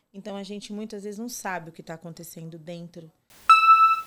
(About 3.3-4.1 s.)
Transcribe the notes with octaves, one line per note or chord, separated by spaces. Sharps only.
E6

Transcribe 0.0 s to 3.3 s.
Então a gente muitas vezes não sabe o que está acontecendo dentro